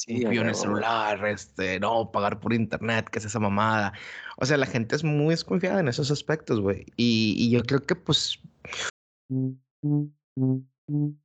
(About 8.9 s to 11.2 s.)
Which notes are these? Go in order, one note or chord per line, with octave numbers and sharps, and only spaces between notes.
C3
D3
C3
D3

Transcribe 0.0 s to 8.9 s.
no en el celular, este, no, pagar por internet, ¿qué es esa mamada? O sea, la gente es muy desconfiada en esos aspectos, güey. Y, yo creo que, pues,